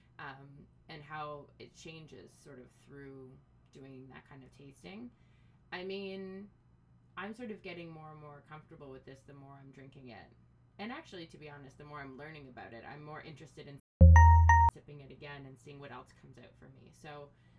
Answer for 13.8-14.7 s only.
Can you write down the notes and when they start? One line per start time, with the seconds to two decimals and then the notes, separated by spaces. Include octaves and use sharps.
14.01 E2
14.16 A#5
14.49 A#5